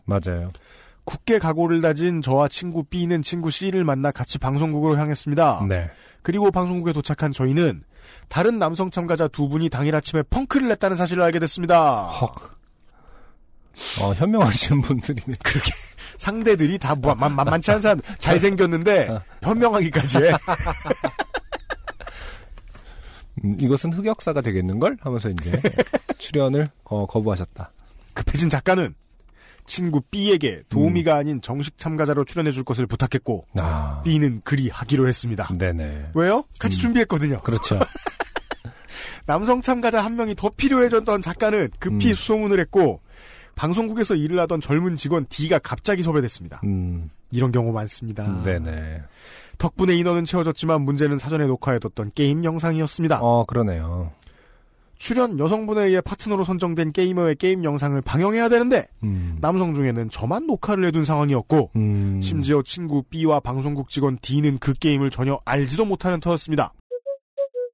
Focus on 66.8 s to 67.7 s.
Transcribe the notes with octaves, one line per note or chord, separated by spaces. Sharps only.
B4
C#5
C#5
B4